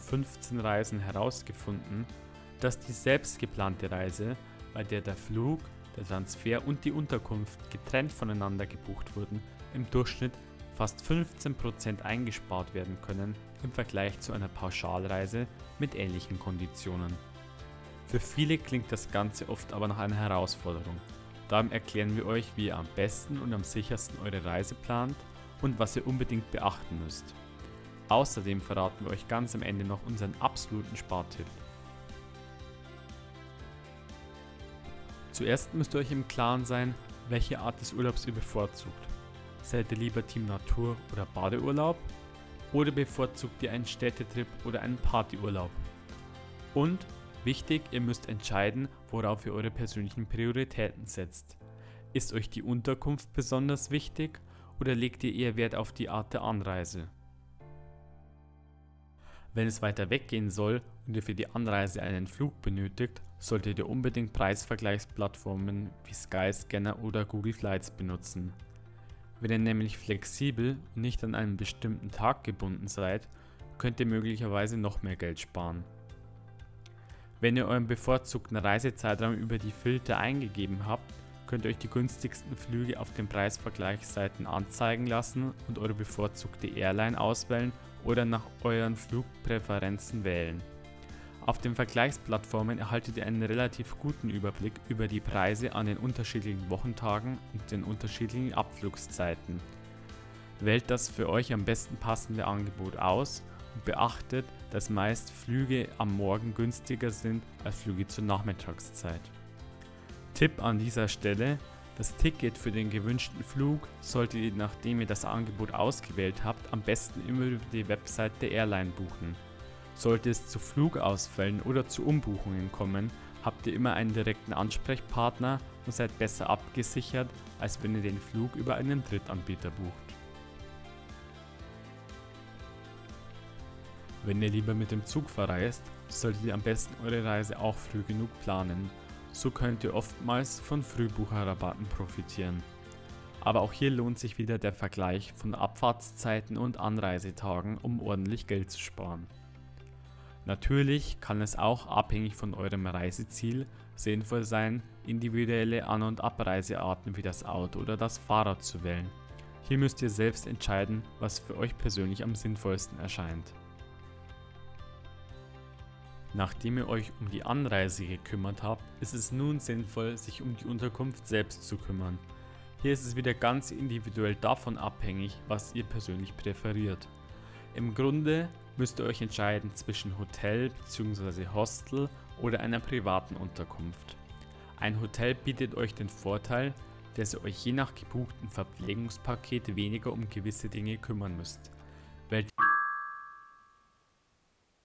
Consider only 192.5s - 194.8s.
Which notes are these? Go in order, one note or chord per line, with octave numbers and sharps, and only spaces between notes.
C#6 D6 E6 G6 G#6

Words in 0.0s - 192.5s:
15 Reisen herausgefunden, dass die selbst geplante Reise, bei der der Flug, der Transfer und die Unterkunft getrennt voneinander gebucht wurden, im Durchschnitt fast 15% eingespart werden können im Vergleich zu einer Pauschalreise mit ähnlichen Konditionen. Für viele klingt das Ganze oft aber nach einer Herausforderung. Darum erklären wir euch, wie ihr am besten und am sichersten eure Reise plant und was ihr unbedingt beachten müsst. Außerdem verraten wir euch ganz am Ende noch unseren absoluten Spartipp. Zuerst müsst ihr euch im Klaren sein, welche Art des Urlaubs ihr bevorzugt. Seid ihr lieber Team Natur oder Badeurlaub? Oder bevorzugt ihr einen Städtetrip oder einen Partyurlaub? Und wichtig, ihr müsst entscheiden, worauf ihr eure persönlichen Prioritäten setzt. Ist euch die Unterkunft besonders wichtig oder legt ihr eher Wert auf die Art der Anreise? Wenn es weiter weggehen soll und ihr für die Anreise einen Flug benötigt, solltet ihr unbedingt Preisvergleichsplattformen wie Skyscanner oder Google Flights benutzen. Wenn ihr nämlich flexibel und nicht an einen bestimmten Tag gebunden seid, könnt ihr möglicherweise noch mehr Geld sparen. Wenn ihr euren bevorzugten Reisezeitraum über die Filter eingegeben habt, könnt ihr euch die günstigsten Flüge auf den Preisvergleichsseiten anzeigen lassen und eure bevorzugte Airline auswählen oder nach euren Flugpräferenzen wählen. Auf den Vergleichsplattformen erhaltet ihr einen relativ guten Überblick über die Preise an den unterschiedlichen Wochentagen und den unterschiedlichen Abflugszeiten. Wählt das für euch am besten passende Angebot aus und beachtet, dass meist Flüge am Morgen günstiger sind als Flüge zur Nachmittagszeit. Tipp an dieser Stelle, das Ticket für den gewünschten Flug solltet ihr, nachdem ihr das Angebot ausgewählt habt, am besten immer über die Website der Airline buchen. Sollte es zu Flugausfällen oder zu Umbuchungen kommen, habt ihr immer einen direkten Ansprechpartner und seid besser abgesichert, als wenn ihr den Flug über einen Drittanbieter bucht. Wenn ihr lieber mit dem Zug verreist, solltet ihr am besten eure Reise auch früh genug planen. So könnt ihr oftmals von Frühbucherrabatten profitieren. Aber auch hier lohnt sich wieder der Vergleich von Abfahrtszeiten und Anreisetagen, um ordentlich Geld zu sparen. Natürlich kann es auch abhängig von eurem Reiseziel sinnvoll sein, individuelle An- und Abreisearten wie das Auto oder das Fahrrad zu wählen. Hier müsst ihr selbst entscheiden, was für euch persönlich am sinnvollsten erscheint. Nachdem ihr euch um die Anreise gekümmert habt, ist es nun sinnvoll, sich um die Unterkunft selbst zu kümmern. Hier ist es wieder ganz individuell davon abhängig, was ihr persönlich präferiert. Im Grunde müsst ihr euch entscheiden zwischen Hotel bzw. Hostel oder einer privaten Unterkunft. Ein Hotel bietet euch den Vorteil, dass ihr euch je nach gebuchten Verpflegungspaket weniger um gewisse Dinge kümmern müsst. Wählt